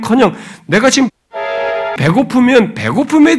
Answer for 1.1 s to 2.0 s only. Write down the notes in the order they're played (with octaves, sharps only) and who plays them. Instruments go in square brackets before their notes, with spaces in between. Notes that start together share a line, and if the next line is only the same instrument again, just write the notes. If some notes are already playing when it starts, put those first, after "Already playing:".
[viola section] G#4 A#4 F5 [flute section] C#5 E5 A5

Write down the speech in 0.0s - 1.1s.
커녕 내가 지금